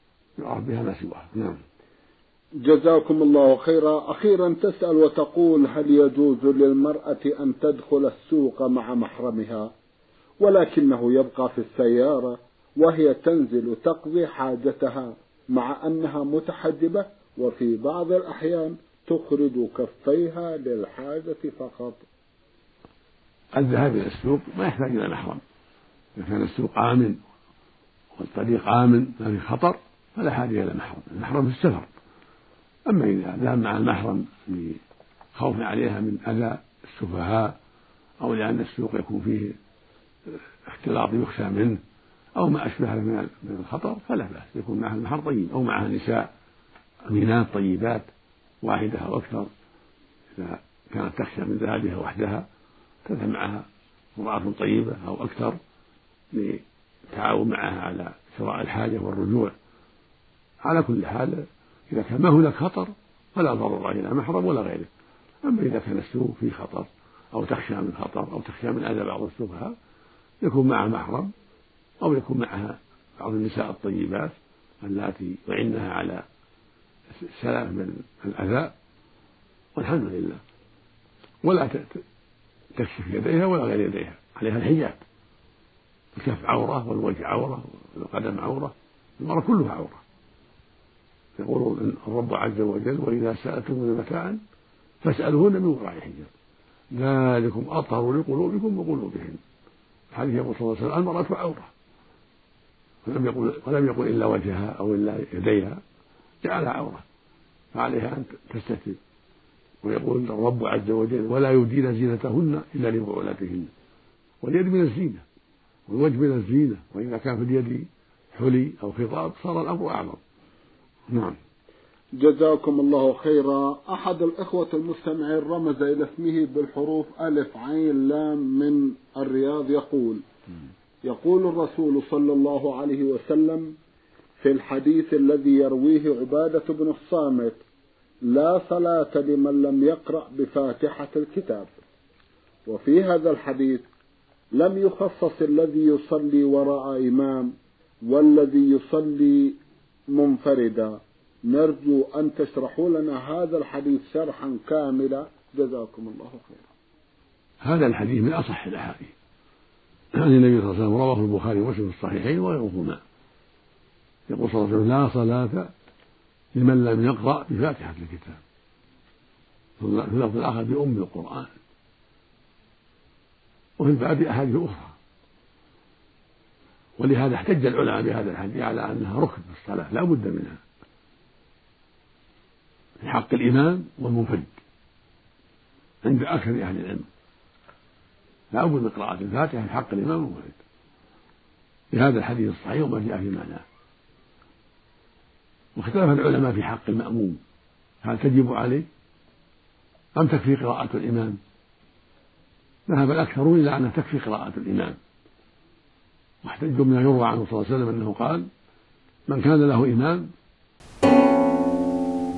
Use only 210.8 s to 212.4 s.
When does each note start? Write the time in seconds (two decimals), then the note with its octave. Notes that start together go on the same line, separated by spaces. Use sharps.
211.03 F2 B3 C#4